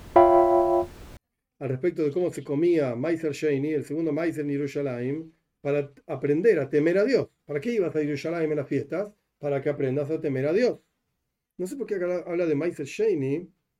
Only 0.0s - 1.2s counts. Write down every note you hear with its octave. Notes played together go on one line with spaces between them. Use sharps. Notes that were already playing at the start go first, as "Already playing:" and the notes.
F4 C#5 E5 F5 G5 B5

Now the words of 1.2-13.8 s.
al respecto de cómo se comía Maiser Sheini, el segundo Maiser Yerushalayim, para aprender a temer a Dios. ¿Para qué ibas a Yerushalayim en las fiestas? Para que aprendas a temer a Dios. No sé por qué habla de Maiser Sheini,